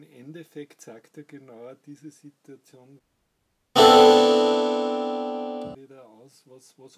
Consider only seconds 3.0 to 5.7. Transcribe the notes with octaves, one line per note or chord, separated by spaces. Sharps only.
B3 C4 D4 E4 A4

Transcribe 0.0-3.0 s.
Endeffekt sagt er genau diese Situation